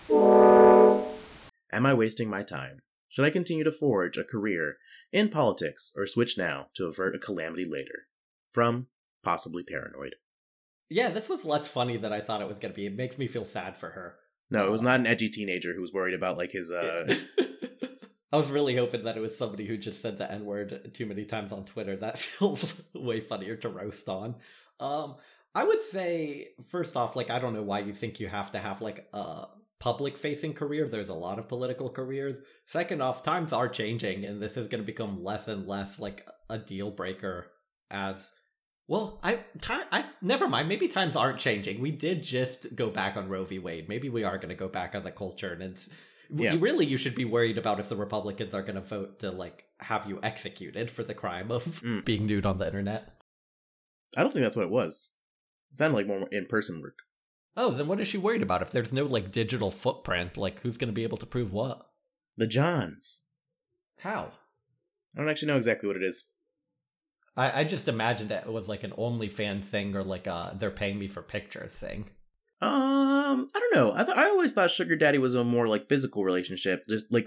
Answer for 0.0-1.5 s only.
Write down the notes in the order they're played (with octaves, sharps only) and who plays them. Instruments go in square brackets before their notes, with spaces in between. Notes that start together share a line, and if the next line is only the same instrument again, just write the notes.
[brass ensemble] G#3 B3 D4 F#4 A4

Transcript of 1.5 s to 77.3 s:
Am I wasting my time? Should I continue to forge a career in politics or switch now to avert a calamity later? From possibly paranoid. Yeah, this was less funny than I thought it was going to be. It makes me feel sad for her. No, it was not an edgy teenager who was worried about like his uh I was really hoping that it was somebody who just said the N word too many times on Twitter. That feels way funnier to roast on. Um, I would say, first off, like, I don't know why you think you have to have like a public facing career. There's a lot of political careers. Second off, times are changing and this is going to become less and less like a deal breaker as well, I, time, I, never mind. Maybe times aren't changing. We did just go back on Roe v. Wade. Maybe we are going to go back as a culture and it's, Yeah. you really, you should be worried about if the Republicans are going to vote to like have you executed for the crime of Mm. being nude on the internet. I don't think that's what it was. It sounded like more in person work. Oh, then what is she worried about? If there's no like digital footprint, like who's going to be able to prove what? The Johns. How? I don't actually know exactly what it is. I, I just imagined it was like an OnlyFans thing or like uh they're paying me for pictures thing. Um, I don't know. I th- I always thought sugar daddy was a more like physical relationship, just like